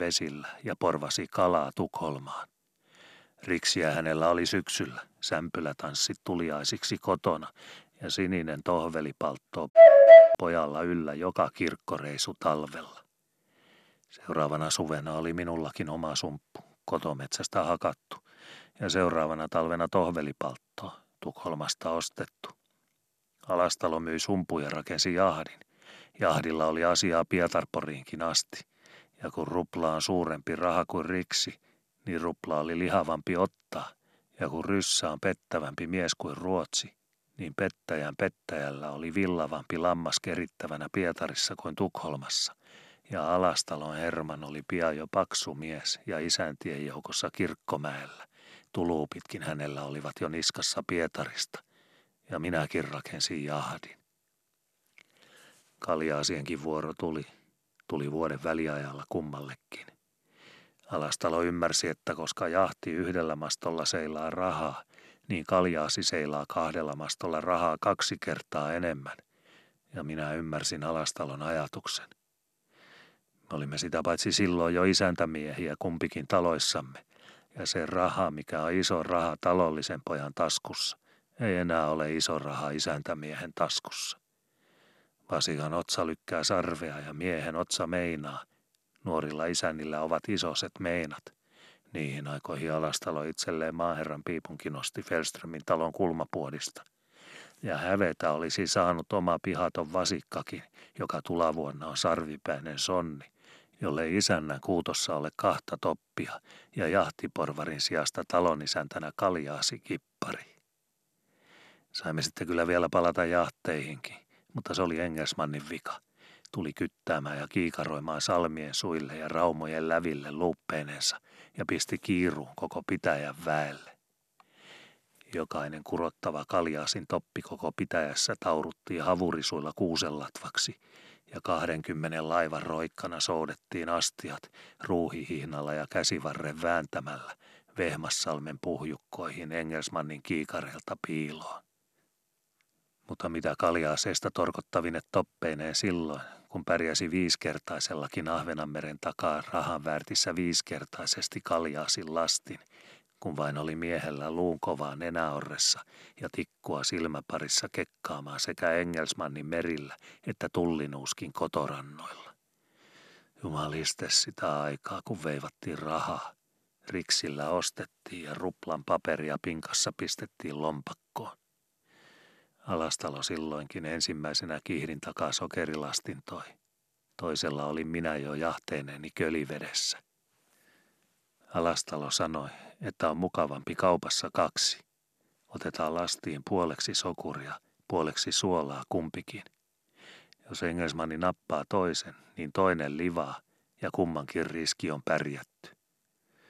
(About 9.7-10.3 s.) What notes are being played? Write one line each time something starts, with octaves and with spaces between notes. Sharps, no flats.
E5
C#5
E5